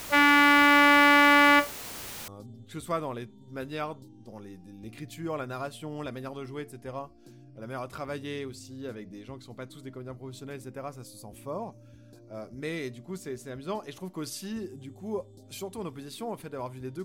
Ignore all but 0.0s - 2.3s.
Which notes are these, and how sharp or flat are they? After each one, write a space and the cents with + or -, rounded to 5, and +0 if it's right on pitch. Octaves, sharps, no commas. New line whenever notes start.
D4 -30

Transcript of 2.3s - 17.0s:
que ce soit dans les manières, dans l'écriture, la narration, la manière de jouer, etc. La manière de travailler aussi avec des gens qui sont pas tous des comédiens professionnels, etc. Ça se sent fort. Euh, mais du coup, c'est amusant. Et je trouve qu'aussi, du coup, surtout en opposition, au fait d'avoir vu les deux